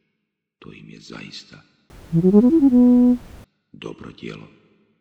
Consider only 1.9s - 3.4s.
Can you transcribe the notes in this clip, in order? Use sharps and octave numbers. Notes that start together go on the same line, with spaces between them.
E3
F#3
G#3
B3
E4
C#4
B3